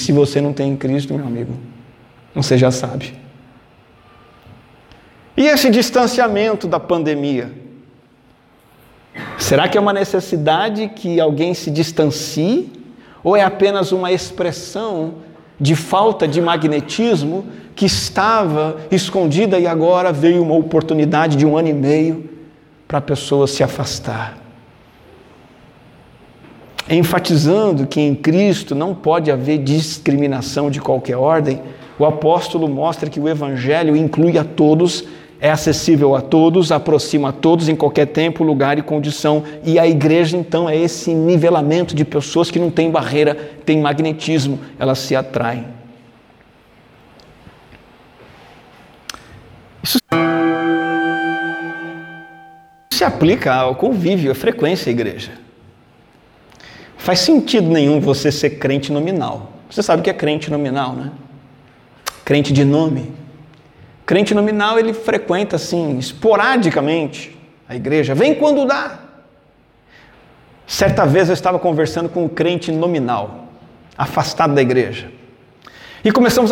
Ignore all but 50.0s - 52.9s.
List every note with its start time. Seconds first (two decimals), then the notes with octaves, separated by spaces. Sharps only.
50.12 E3 G5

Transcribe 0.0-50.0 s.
se você não tem Cristo, meu amigo, você já sabe. E esse distanciamento da pandemia? Será que é uma necessidade que alguém se distancie? Ou é apenas uma expressão de falta de magnetismo que estava escondida e agora veio uma oportunidade de um ano e meio para a pessoa se afastar. Enfatizando que em Cristo não pode haver discriminação de qualquer ordem, o apóstolo mostra que o Evangelho inclui a todos é acessível a todos, aproxima a todos em qualquer tempo, lugar e condição. E a igreja, então, é esse nivelamento de pessoas que não tem barreira, tem magnetismo, elas se atraem. Isso